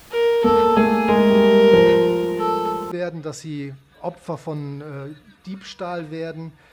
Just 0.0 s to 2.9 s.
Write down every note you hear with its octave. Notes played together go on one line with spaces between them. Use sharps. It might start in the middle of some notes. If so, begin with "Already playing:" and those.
A#4
A#3 A4
A3 G#4
G#3 A#4
G3
F3
A4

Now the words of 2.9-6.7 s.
werden, dass sie Opfer von äh, Diebstahl werden.